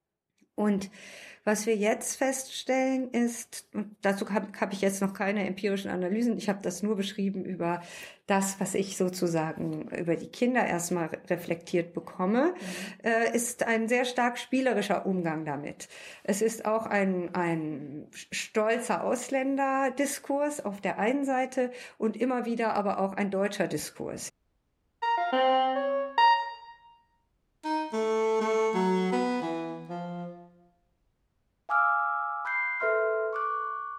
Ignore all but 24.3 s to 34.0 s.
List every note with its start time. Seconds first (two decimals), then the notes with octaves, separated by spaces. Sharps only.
25.03 A#5
25.17 F5
25.32 C4
25.76 C#5
26.18 A#5
27.65 D#4
27.93 A3
28.41 A3
28.75 F#3
29.12 B3
29.42 E3
29.89 F3
31.69 F5 G#5 D6 E6 F6
32.45 B5 F#6 G6 C7
32.80 A4 B4 E5 C6 F6
33.33 C#6 D6 F#6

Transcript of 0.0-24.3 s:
Und was wir jetzt feststellen ist, und dazu habe hab ich jetzt noch keine empirischen Analysen, ich habe das nur beschrieben über das, was ich sozusagen über die Kinder erstmal reflektiert bekomme, mhm. äh, ist ein sehr stark spielerischer Umgang damit. Es ist auch ein, ein stolzer Ausländerdiskurs auf der einen Seite und immer wieder aber auch ein deutscher Diskurs.